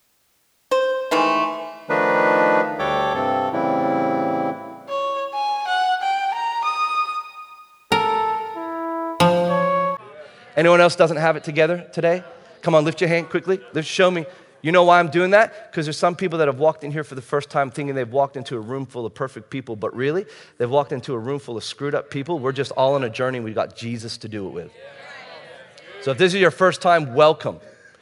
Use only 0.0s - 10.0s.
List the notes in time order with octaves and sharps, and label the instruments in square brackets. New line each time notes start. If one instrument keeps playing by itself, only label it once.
[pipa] C5
D#3 E3 G#3 A3
[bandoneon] D#3 F3 A3 D4 D#4 B4
D2 G3 A4 C#5 G5 D6
G2 C3 C4 A4
A2 C#3 E3 G3 C4 E4
[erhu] C#5
G#5
F#5
G5
A#5
D#6
[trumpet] A4 [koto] A#4
[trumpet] E4
[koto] F3
[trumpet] C#5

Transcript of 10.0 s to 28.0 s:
Anyone else doesn't have it together today? Come on, lift your hand quickly. Lift, show me. You know why I'm doing that? Because there's some people that have walked in here for the first time thinking they've walked into a room full of perfect people, but really, they've walked into a room full of screwed up people. We're just all on a journey. We've got Jesus to do it with. So if this is your first time, welcome.